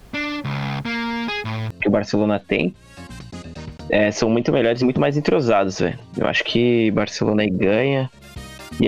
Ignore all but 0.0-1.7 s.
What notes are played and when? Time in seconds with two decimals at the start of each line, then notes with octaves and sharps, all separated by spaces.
0.14 D4
0.45 C#2
0.85 A#3
1.28 G#4
1.45 A2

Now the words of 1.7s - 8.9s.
que o Barcelona tem, é, são muito melhores e muito mais entrosados, velho. Eu acho que Barcelona aí ganha. E